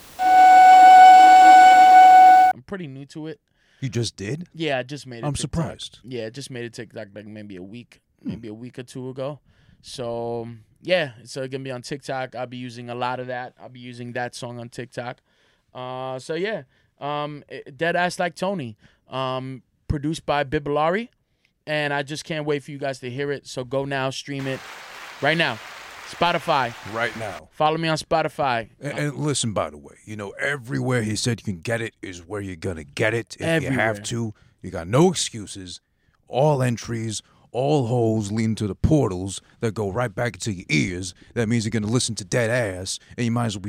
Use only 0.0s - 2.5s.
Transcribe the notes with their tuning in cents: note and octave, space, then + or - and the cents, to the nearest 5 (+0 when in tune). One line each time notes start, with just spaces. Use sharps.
F#5 +10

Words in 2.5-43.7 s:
I'm pretty new to it. you just did? Yeah, I just made. A I'm TikTok. surprised. Yeah, I just made a TikTok like maybe a week, maybe a week or two ago. So yeah, so it's gonna be on TikTok. I'll be using a lot of that. I'll be using that song on TikTok. Uh, so yeah, um, Dead Ass Like Tony, um, produced by Bibilari, and I just can't wait for you guys to hear it. So go now, stream it right now. Spotify. Right now. Follow me on Spotify. And, and listen, by the way, you know, everywhere he said you can get it is where you're going to get it. If you have to, you got no excuses. All entries, all holes lead to the portals that go right back into your ears. That means you're going to listen to dead ass, and you might as well be